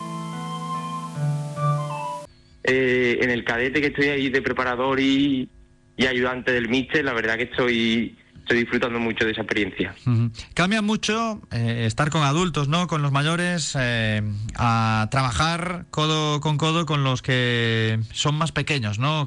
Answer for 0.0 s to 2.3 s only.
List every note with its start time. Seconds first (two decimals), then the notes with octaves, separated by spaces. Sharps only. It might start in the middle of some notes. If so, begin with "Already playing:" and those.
Already playing: E3 A3 C6
0.33 B3
0.74 A3
1.15 D3
1.56 D3 D6
1.77 C6
1.90 A5
1.99 B5